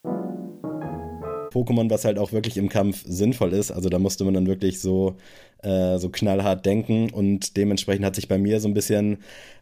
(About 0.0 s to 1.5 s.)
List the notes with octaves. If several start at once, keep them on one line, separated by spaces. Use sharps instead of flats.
E3 F#3 G#3 B3 D4 F4
D#3 F3 C#4
E2 E3 A#3 G#4 G#5
D3 A4 C5 E5 D#6